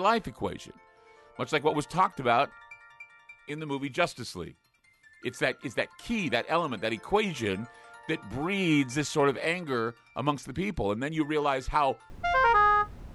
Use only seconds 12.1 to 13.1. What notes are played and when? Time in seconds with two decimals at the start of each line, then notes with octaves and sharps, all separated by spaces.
12.24 F5
12.34 C5
12.44 A#4
12.54 G#4